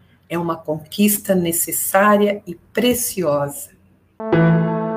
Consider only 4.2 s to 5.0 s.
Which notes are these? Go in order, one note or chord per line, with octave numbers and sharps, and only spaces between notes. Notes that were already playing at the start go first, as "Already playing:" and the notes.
Already playing: A3
E3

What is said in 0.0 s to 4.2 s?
É uma conquista necessária e preciosa.